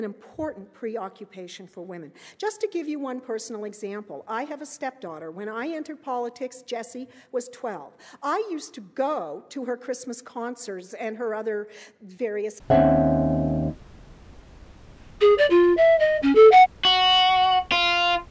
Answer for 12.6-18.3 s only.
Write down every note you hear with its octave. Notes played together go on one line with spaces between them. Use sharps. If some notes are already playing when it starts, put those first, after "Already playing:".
D#2 A#3 C4 C#4 E5 F#5
G#4
D5
F4
E5
D#5
C#4
A4
F#5
F#4
F4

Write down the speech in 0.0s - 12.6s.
important preoccupation for women. Just to give you one personal example, I have a stepdaughter. When I entered politics, Jessie was 12. I used to go to her Christmas concerts and her other various